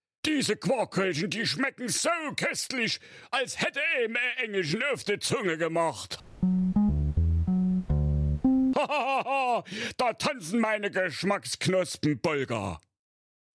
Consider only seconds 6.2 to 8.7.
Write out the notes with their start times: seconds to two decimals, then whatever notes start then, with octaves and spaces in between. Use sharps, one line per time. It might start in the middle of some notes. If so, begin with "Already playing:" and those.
6.43 F#3
6.76 G#3
6.88 D2
7.17 E2
7.47 F#3
7.90 D2
8.44 C4